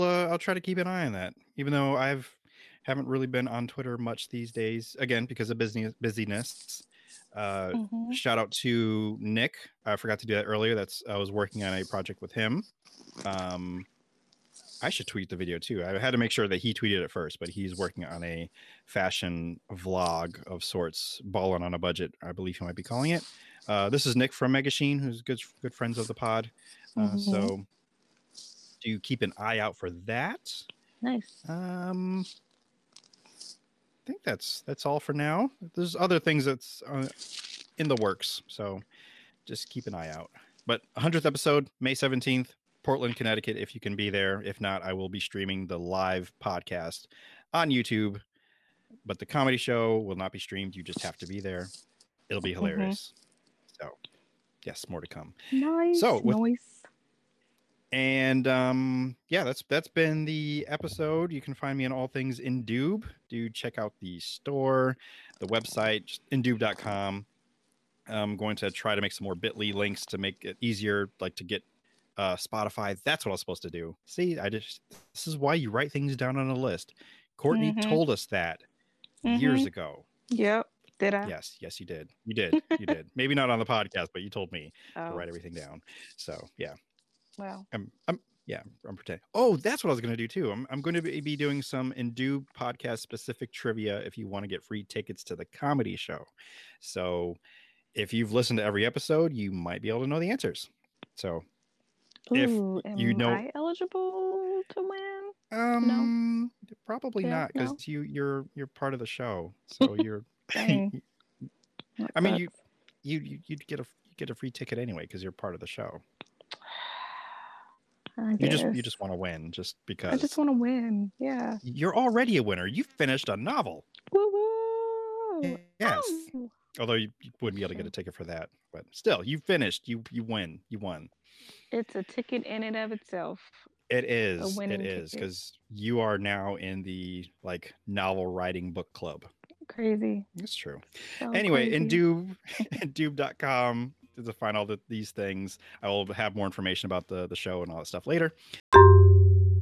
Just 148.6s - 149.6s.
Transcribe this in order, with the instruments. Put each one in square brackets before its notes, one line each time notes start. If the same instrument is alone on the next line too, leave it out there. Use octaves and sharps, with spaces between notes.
[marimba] F#2 G4 C6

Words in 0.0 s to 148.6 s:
Uh, I'll try to keep an eye on that, even though I've haven't really been on Twitter much these days. Again, because of business busyness. Uh, mm-hmm. Shout out to Nick. I forgot to do that earlier. That's I was working on a project with him. Um, I should tweet the video too. I had to make sure that he tweeted it first, but he's working on a fashion vlog of sorts, balling on a budget. I believe he might be calling it. Uh, this is Nick from Megashine, who's good good friends of the pod. Uh, mm-hmm. So, do you keep an eye out for that? Nice. Um, I think that's that's all for now. There's other things that's uh, in the works, so just keep an eye out. But 100th episode, May 17th. Portland, Connecticut, if you can be there. If not, I will be streaming the live podcast on YouTube. But the comedy show will not be streamed. You just have to be there. It'll be mm-hmm. hilarious. Mm-hmm. So, yes, more to come. Nice. So, with, nice. And um, yeah, that's that's been the episode. You can find me on all things Indube. Do check out the store, the website, indube.com. I'm going to try to make some more bit.ly links to make it easier, like to get uh, Spotify. That's what I was supposed to do. See, I just this is why you write things down on a list. Kortney mm-hmm. told us that mm-hmm. years ago. Yep. Did I? Yes, yes, you did. You did. You did. Maybe not on the podcast, but you told me oh. to write everything down. So yeah. Wow. I'm I'm yeah, I'm pretending. Oh, that's what I was going to do too. I'm, I'm going to be doing some Indube podcast specific trivia if you want to get free tickets to the comedy show. So if you've listened to every episode, you might be able to know the answers. So Ooh, if you know, am I eligible to win? Um, no? probably yeah, not because no? you you're you're part of the show, so you're. I mean, you you you'd get a you get a free ticket anyway because you're part of the show. I you just you just want to win just because. I just want to win. Yeah. You're already a winner. You finished a novel. Woo woo. Yes. Oh. Although you, you, wouldn't be able to get a ticket for that, but still, you finished. You you win. You won. It's a ticket in and of itself. It is. It is because you are now in the like novel writing book club. Crazy. It's true. So anyway, crazy. Indube, Indube.com to find all the, these things. I will have more information about the the show and all that stuff later.